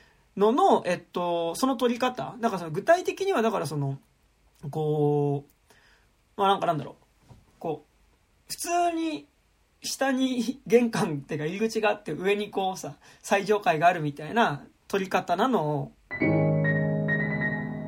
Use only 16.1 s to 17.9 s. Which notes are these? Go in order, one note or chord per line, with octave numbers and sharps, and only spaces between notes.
B6
G#2 D#3 G#3 C#4 C#7
A#6
A#6
B6
B6
A#6